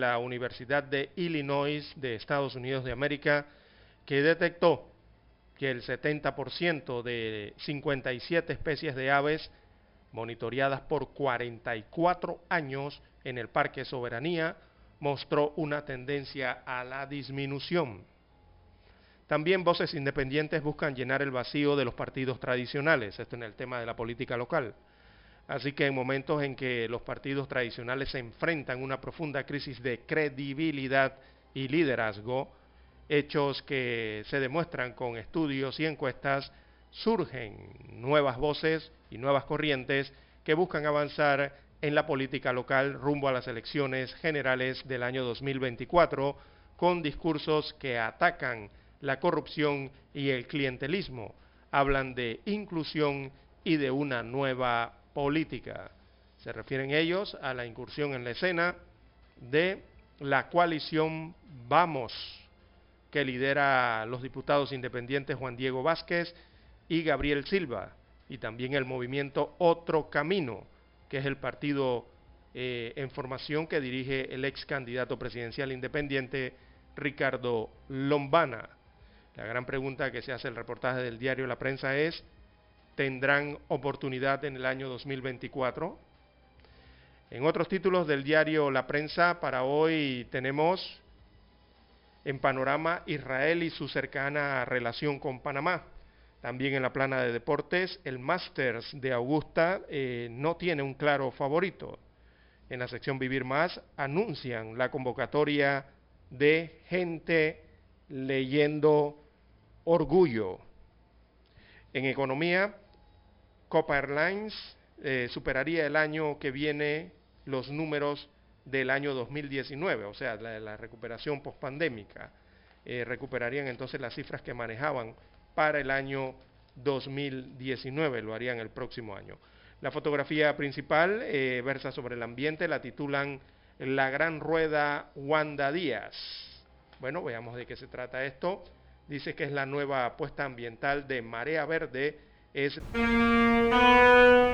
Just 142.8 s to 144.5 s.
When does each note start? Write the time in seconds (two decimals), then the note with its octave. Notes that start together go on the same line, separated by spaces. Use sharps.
142.95 A#3
143.71 B3